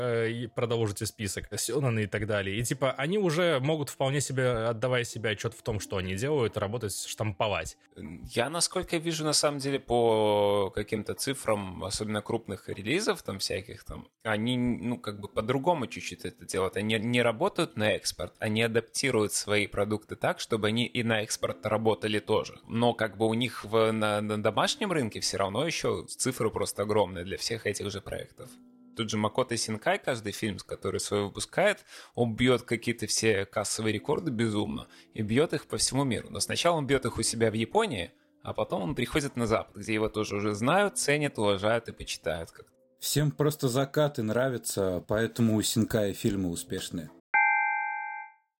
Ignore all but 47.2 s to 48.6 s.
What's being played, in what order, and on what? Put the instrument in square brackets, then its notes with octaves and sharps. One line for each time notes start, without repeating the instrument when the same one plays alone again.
[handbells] G#5 A5 G6 C7 D7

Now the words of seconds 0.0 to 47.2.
э, и продолжите список, сёнаны и так далее. И типа они уже могут вполне себе, отдавая себе отчет в том, что они делают, работать, штамповать. Я, насколько вижу, на самом деле, по каким-то цифрам, особенно крупных релизов там всяких, там, они, ну, как бы по-другому чуть-чуть это делают. Они не работают на экспорт, они адаптируют свои продукты так, чтобы они и на экспорт работали тоже. Но как бы у них в, на, на домашнем рынке все равно еще цифры просто огромные для всех этих же проектов. Тут же Макото Синкай, каждый фильм, который свой выпускает, он бьет какие-то все кассовые рекорды безумно и бьет их по всему миру. Но сначала он бьет их у себя в Японии, а потом он приходит на Запад, где его тоже уже знают, ценят, уважают и почитают как-то. Всем просто закаты нравятся, поэтому у Синкая фильмы успешные.